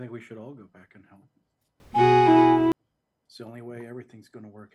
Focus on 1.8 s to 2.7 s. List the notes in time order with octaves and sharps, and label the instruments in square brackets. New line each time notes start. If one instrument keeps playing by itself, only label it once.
[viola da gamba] B2 F#4 G#4 [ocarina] G#5
[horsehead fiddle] E4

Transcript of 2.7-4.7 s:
It's the only way everything's going to work